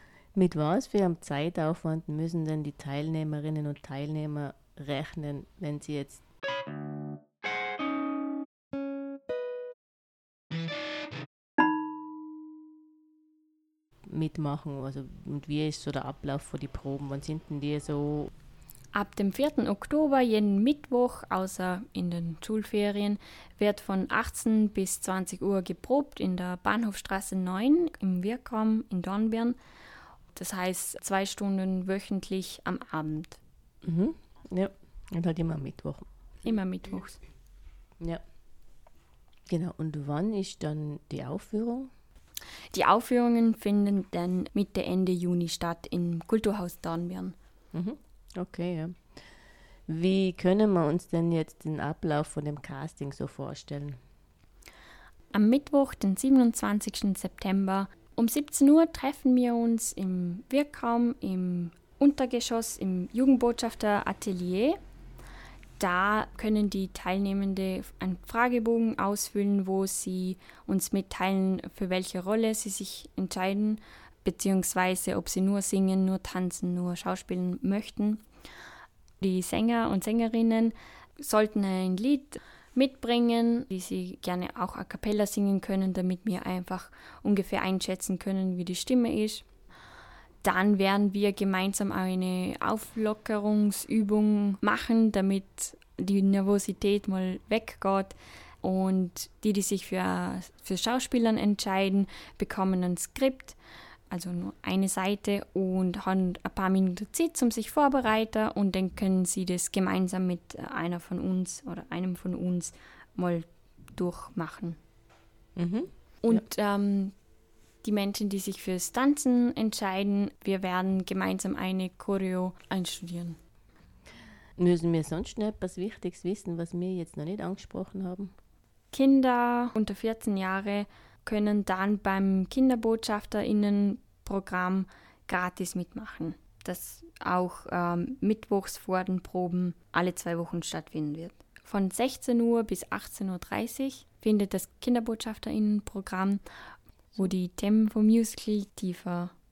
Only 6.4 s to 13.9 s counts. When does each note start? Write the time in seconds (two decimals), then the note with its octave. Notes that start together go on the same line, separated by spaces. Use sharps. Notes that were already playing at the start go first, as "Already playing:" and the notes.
6.44 C#5 B5
6.67 D2
7.44 G#4 C5 F#5
7.79 C#4 D#4
8.73 C#4
9.29 B4 D#5
10.52 E3
10.68 D#4 D5
11.11 C3 D#3
11.58 D#4 B5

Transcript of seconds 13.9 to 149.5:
mitmachen? Also, und wie ist so der Ablauf für die Proben? Wann sind denn die so? Ab dem 4. Oktober, jeden Mittwoch, außer in den Schulferien, wird von 18 bis 20 Uhr geprobt in der Bahnhofstraße 9 im Wirkraum in Dornbirn. Das heißt zwei Stunden wöchentlich am Abend. Mhm. Ja, und halt immer Mittwoch. Immer mittwochs. Ja. Genau, und wann ist dann die Aufführung? Die Aufführungen finden dann Mitte, Ende Juni statt im Kulturhaus Dornbirn. Mhm. Okay, ja. Wie können wir uns denn jetzt den Ablauf von dem Casting so vorstellen? Am Mittwoch, den 27. September um 17 Uhr treffen wir uns im Wirkraum im Untergeschoss im Jugendbotschafter Atelier da können die Teilnehmenden einen Fragebogen ausfüllen, wo sie uns mitteilen, für welche Rolle sie sich entscheiden, beziehungsweise ob sie nur singen, nur tanzen, nur schauspielen möchten. Die Sänger und Sängerinnen sollten ein Lied mitbringen, die sie gerne auch a cappella singen können, damit wir einfach ungefähr einschätzen können, wie die Stimme ist. Dann werden wir gemeinsam eine Auflockerungsübung machen, damit die Nervosität mal weggeht. Und die, die sich für, für Schauspielern entscheiden, bekommen ein Skript, also nur eine Seite und haben ein paar Minuten Zeit, um sich vorbereiten und dann können sie das gemeinsam mit einer von uns oder einem von uns mal durchmachen. Mhm. Und ja. ähm, die Menschen, die sich fürs Tanzen entscheiden, wir werden gemeinsam eine Choreo einstudieren. Müssen wir sonst noch etwas Wichtiges wissen, was wir jetzt noch nicht angesprochen haben? Kinder unter 14 Jahre können dann beim Kinderbotschafterinnenprogramm gratis mitmachen, das auch ähm, mittwochs vor den Proben alle zwei Wochen stattfinden wird. Von 16 Uhr bis 18.30 Uhr findet das Kinderbotschafterinnenprogramm wo die Themen vom Musical tiefer